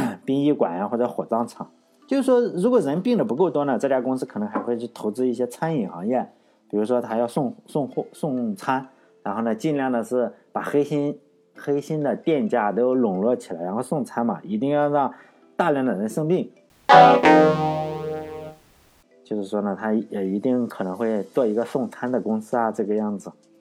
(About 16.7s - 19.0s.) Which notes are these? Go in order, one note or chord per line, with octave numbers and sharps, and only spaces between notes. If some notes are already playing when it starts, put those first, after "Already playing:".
E3 G3 B3 C#4
F2 D#3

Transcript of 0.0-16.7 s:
殡仪馆呀或者火葬场。就是说，如果人病的不够多呢，这家公司可能还会去投资一些餐饮行业，比如说他要送送货送餐，然后呢，尽量的是把黑心黑心的店家都笼络起来，然后送餐嘛，一定要让大量的人生病。